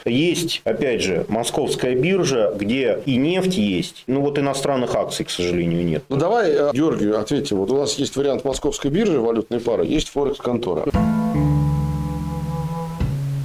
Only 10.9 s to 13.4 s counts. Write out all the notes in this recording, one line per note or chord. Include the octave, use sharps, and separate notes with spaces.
E3 G#3 A3 B4 F5
D2 D3 E3
C#3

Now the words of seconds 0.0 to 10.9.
Есть, опять же, московская биржа, где и нефть есть, ну вот иностранных акций, к сожалению, нет. Ну давай, э, Георгий, ответьте. Вот у нас есть вариант московской биржи валютной пары, есть Форекс-контора.